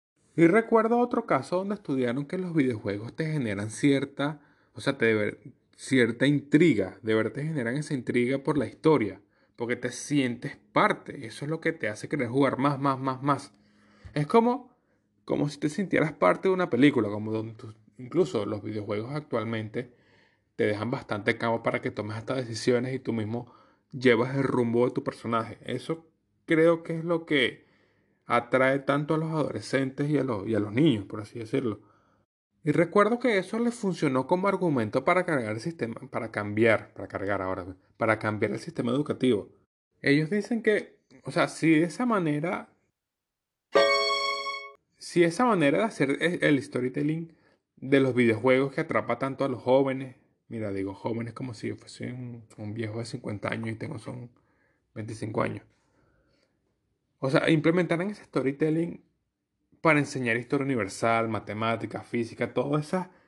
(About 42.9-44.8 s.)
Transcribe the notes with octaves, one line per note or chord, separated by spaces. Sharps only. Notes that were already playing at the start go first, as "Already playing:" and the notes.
G#4 C#5 E5 C#6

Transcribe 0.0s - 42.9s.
Y recuerdo otro caso donde estudiaron que los videojuegos te generan cierta, o sea, cierta intriga, de verdad te generan esa intriga por la historia, porque te sientes parte, eso es lo que te hace querer jugar más, más, más, más. Es como, como si te sintieras parte de una película, como donde incluso los videojuegos actualmente te dejan bastante campo para que tomes estas decisiones y tú mismo llevas el rumbo de tu personaje. Eso creo que es lo que atrae tanto a los adolescentes y a los, y a los niños, por así decirlo. Y recuerdo que eso les funcionó como argumento para cargar el sistema, para cambiar, para cargar ahora, para cambiar el sistema educativo. Ellos dicen que, o sea, si de esa manera,